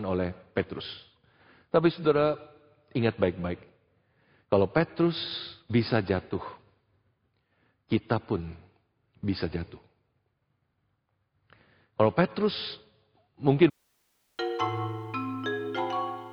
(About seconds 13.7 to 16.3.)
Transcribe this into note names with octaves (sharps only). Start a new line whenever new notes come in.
F4 A#4 F#5
A2 E4 F#5 A5 C6
C4 E6
E4 G#4
F4 C5 F#5 G5 A5 B5
F#5 C#6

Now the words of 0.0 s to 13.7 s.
oleh Petrus. Tapi saudara, ingat baik-baik. Kalau Petrus bisa jatuh, kita pun bisa jatuh. Kalau Petrus mungkin